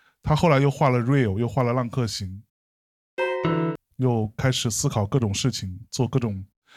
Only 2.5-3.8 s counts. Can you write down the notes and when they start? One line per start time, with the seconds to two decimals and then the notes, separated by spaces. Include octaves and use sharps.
3.18 F#4 C5 A#5
3.45 D3 E3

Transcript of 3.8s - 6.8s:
又开始思考各种事情，做各种